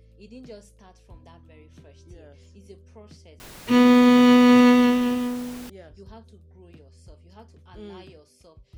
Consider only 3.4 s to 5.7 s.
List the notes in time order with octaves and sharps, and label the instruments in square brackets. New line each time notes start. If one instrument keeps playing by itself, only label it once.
[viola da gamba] B3